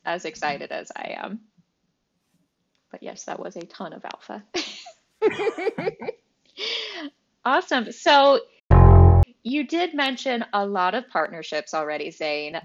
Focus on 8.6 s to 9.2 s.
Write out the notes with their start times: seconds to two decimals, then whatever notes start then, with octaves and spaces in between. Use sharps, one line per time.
8.71 F1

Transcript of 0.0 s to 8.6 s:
as excited as I am. But yes, that was a ton of alpha. awesome. So